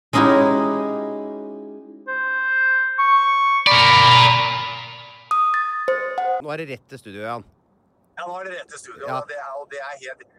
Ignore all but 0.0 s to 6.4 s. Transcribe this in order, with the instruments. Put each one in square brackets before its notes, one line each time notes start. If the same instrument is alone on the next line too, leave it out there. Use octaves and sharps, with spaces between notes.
[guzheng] G#3 C#4 D#4 E4 F#4 G4
[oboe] C5
C#6
[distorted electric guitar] A#4 D5 [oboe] B5
[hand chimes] D#6
A6
C5
F#5